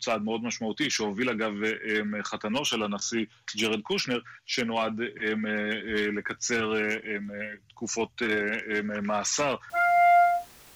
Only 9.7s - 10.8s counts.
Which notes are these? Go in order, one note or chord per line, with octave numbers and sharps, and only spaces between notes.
F5